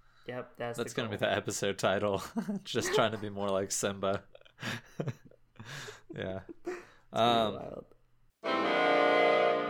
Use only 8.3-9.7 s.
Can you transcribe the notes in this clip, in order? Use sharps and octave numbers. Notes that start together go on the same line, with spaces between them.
G#2 E3 G3 A3 C4
D3 F3 G#3 A#3 D4